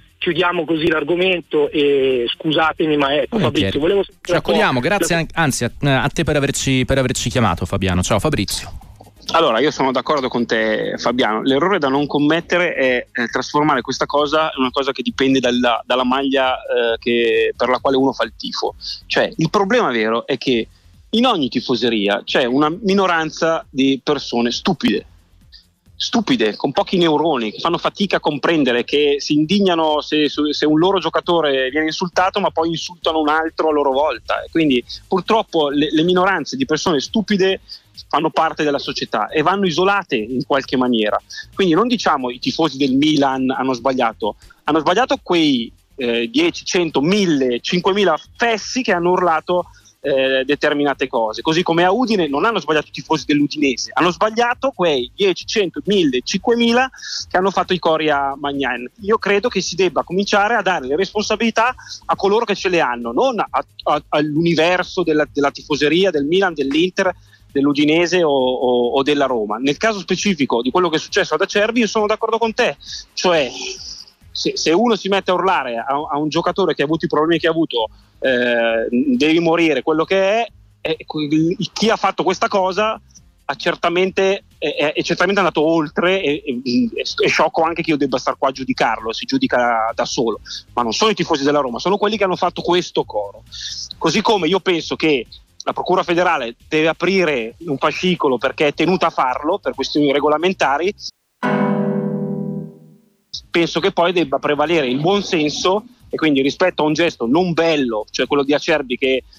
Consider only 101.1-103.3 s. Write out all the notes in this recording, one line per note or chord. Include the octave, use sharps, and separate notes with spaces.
D#2 G3 G#3 B3 B5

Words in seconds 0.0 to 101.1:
chiudiamo così l'argomento e scusatemi ma ecco Fabrizio volevo ci accogliamo grazie anzi a, a te per averci, per averci chiamato Fabiano. Ciao Fabrizio allora, io sono d'accordo con te, Fabiano. L'errore da non commettere è, è trasformare questa cosa in una cosa che dipende dalla, dalla maglia eh, che, per la quale uno fa il tifo. Cioè, il problema vero è che in ogni tifoseria c'è una minoranza di persone stupide, stupide, con pochi neuroni, che fanno fatica a comprendere, che si indignano se, se, un loro giocatore viene insultato, ma poi insultano un altro a loro volta. quindi purtroppo le, le minoranze di persone stupide fanno parte della società e vanno isolate in qualche maniera. Quindi non diciamo i tifosi del Milan hanno sbagliato, hanno sbagliato quei eh, 10, 100, 1000, 5000 fessi che hanno urlato eh, determinate cose. Così come a Udine non hanno sbagliato i tifosi dell'Udinese, hanno sbagliato quei 10, 100, 1000, 5000 che hanno fatto i cori a Magnan. Io credo che si debba cominciare a dare le responsabilità a coloro che ce le hanno, non a, a, all'universo della, della tifoseria, del Milan, dell'Inter dell'Udinese o, o, o, della Roma. Nel caso specifico di quello che è successo ad Acerbi, io sono d'accordo con te, cioè se, se uno si mette a urlare a, a, un giocatore che ha avuto i problemi che ha avuto, eh, devi morire, quello che è, è, chi ha fatto questa cosa ha certamente, è, è, certamente andato oltre e è sciocco anche che io debba stare qua a giudicarlo, si giudica da solo, ma non sono i tifosi della Roma, sono quelli che hanno fatto questo coro. Così come io penso che la Procura federale deve aprire un fascicolo perché è tenuta a farlo per questioni regolamentari,